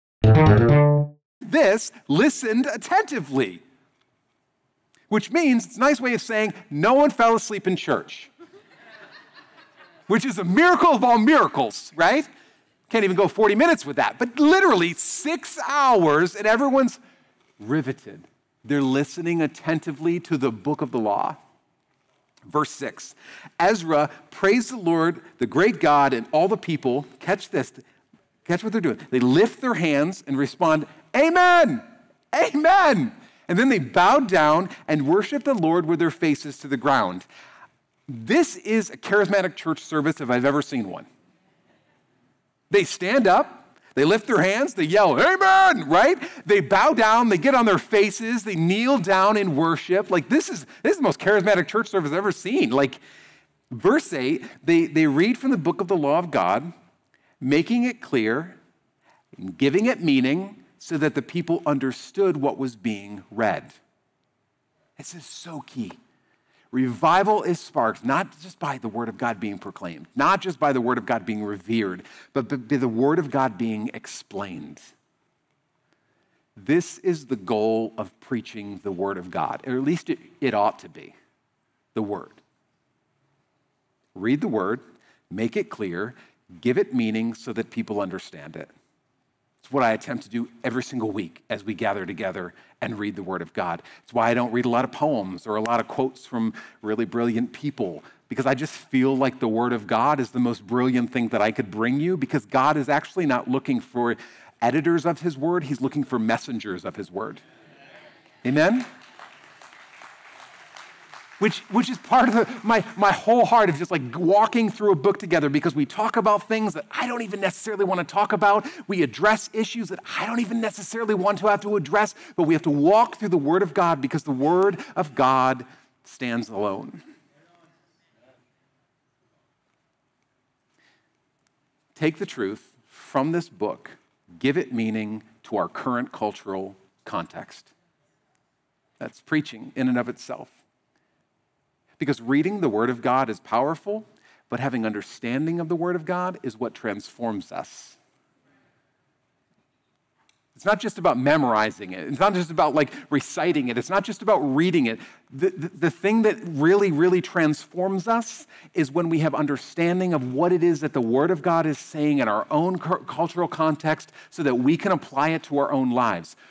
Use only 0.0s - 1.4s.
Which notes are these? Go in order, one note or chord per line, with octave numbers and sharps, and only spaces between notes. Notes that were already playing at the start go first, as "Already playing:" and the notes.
A2
D#3
G#2
A#2
D3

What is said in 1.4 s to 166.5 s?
this, listened attentively. Which means, it's a nice way of saying, no one fell asleep in church. Which is a miracle of all miracles, right? Can't even go 40 minutes with that. But literally six hours, and everyone's riveted they're listening attentively to the book of the law. Verse 6 Ezra praised the Lord, the great God, and all the people. Catch this. Catch what they're doing. They lift their hands and respond, Amen! Amen! And then they bow down and worship the Lord with their faces to the ground. This is a charismatic church service if I've ever seen one. They stand up, they lift their hands, they yell, Amen, right? They bow down, they get on their faces, they kneel down in worship. Like, this is, this is the most charismatic church service I've ever seen. Like, verse 8, they, they read from the book of the law of God, making it clear and giving it meaning so that the people understood what was being read. This is so key. Revival is sparked not just by the Word of God being proclaimed, not just by the Word of God being revered, but by the Word of God being explained. This is the goal of preaching the Word of God, or at least it, it ought to be the Word. Read the Word, make it clear, give it meaning so that people understand it. It's what I attempt to do every single week as we gather together and read the Word of God. It's why I don't read a lot of poems or a lot of quotes from really brilliant people, because I just feel like the Word of God is the most brilliant thing that I could bring you, because God is actually not looking for editors of His Word, He's looking for messengers of His Word. Amen? Which, which is part of the, my, my whole heart of just like walking through a book together because we talk about things that I don't even necessarily want to talk about. We address issues that I don't even necessarily want to have to address, but we have to walk through the Word of God because the Word of God stands alone. Take the truth from this book, give it meaning to our current cultural context. That's preaching in and of itself. Because reading the Word of God is powerful, but having understanding of the Word of God is what transforms us. It's not just about memorizing it. It's not just about like reciting it. It's not just about reading it. The, the, the, thing that really, really transforms us is when we have understanding of what it is that the Word of God is saying in our own cultural context so that we can apply it to our own lives.